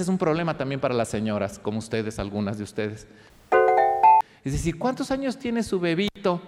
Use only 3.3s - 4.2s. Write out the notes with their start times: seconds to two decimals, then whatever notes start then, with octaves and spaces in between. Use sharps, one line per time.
3.52 F#4 A4 C5 D#5 F#5
3.68 F#5
3.77 E5 G5
4.03 F#5 A5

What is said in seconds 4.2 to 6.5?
Es decir, ¿cuántos años tiene su bebito?